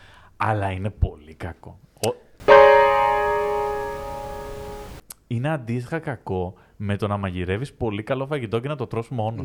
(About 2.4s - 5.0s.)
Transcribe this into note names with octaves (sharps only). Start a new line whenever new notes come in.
G#4 C#5 D5 A#5 C6 G6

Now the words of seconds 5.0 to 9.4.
Είναι αντίστοιχα κακό με το να μαγειρεύεις πολύ καλό φαγητό και να το τρως μόνος.